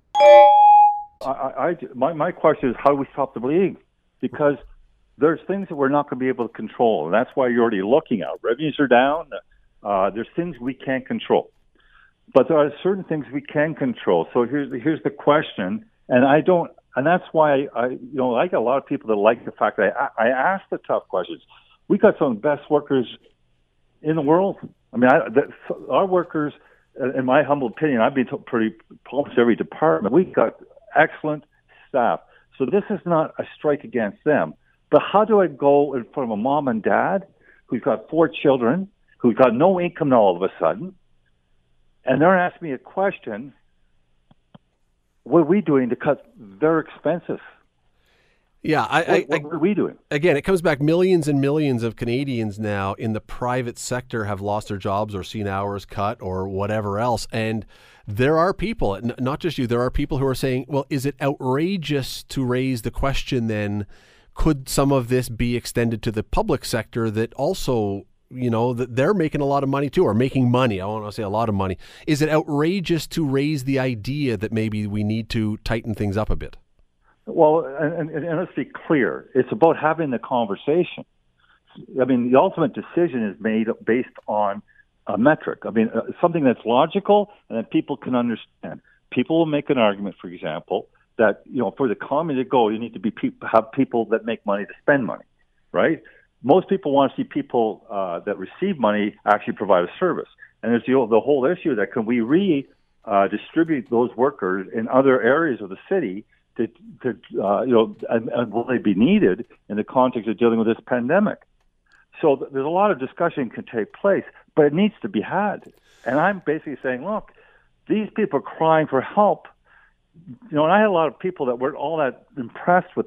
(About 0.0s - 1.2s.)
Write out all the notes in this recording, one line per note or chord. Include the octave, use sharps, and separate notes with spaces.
G#5
D5
G#5